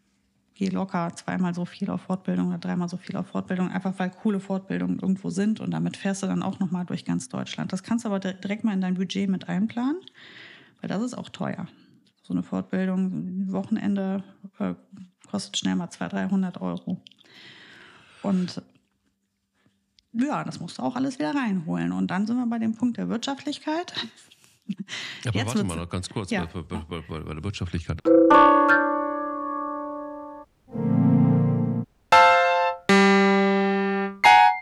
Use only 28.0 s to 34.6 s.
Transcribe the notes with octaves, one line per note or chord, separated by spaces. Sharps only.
E4 B4 C5
D4 C#5
F6 G6 A6
A#2 D3 F3 A3 A#3 C4
C5 F5 A5 E6
G3
F#5 G#5 A#5 C7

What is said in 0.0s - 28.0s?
gehe locker zweimal so viel auf Fortbildung oder dreimal so viel auf Fortbildung, einfach weil coole Fortbildungen irgendwo sind und damit fährst du dann auch nochmal durch ganz Deutschland. Das kannst du aber direkt mal in dein Budget mit einplanen, weil das ist auch teuer. So eine Fortbildung, Wochenende äh, kostet schnell mal 200, 300 Euro. Und ja, das musst du auch alles wieder reinholen. Und dann sind wir bei dem Punkt der Wirtschaftlichkeit. Aber Jetzt warte mal noch ganz kurz ja. bei, bei, bei, bei, der Wirtschaftlichkeit.